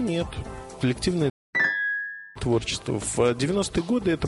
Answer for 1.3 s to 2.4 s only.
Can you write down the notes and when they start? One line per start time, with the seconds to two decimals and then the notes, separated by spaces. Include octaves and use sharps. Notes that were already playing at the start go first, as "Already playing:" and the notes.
1.55 B6
1.59 A6
1.64 G#6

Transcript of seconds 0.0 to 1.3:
нет? Коллективное